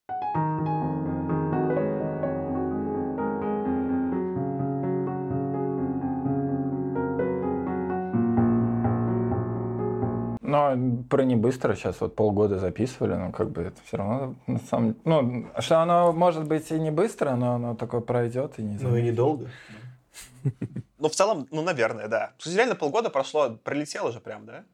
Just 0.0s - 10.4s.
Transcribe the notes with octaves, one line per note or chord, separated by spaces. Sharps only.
F#5
G#5
D#3 A#5
D#3
G#5
F1
F2
D#3 G#4
F1 F#4
B4
G#3 C#5
D#3 D#5
F2 C#5
F2
F#4
G#3
G#4
F2
G#3 A#4
G#3
F2
F2
F#3
C#3
C#3
F#3
F#3 F#4
C#3
F#3 G#4
F2
F2
C#3
F2
F#3
F2 A#4
F#3 B4
F2 G#4
F#3 F#4
F#3 F#4
A#2
A#1
A#2
A#1
F#3
A#1
F#3
F#3 G#4
A#1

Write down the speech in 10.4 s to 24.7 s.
Но про не быстро сейчас вот полгода записывали, но как бы это все равно на самом ну, что оно может быть и не быстро, но оно такое пройдет и не Ну и недолго. Ну, в целом, ну, наверное, да. Реально полгода прошло, пролетело же прям, да?